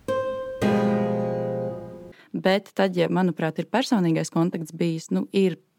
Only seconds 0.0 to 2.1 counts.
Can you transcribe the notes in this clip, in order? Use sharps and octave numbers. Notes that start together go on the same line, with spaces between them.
C5
B2 F3 G3 G#3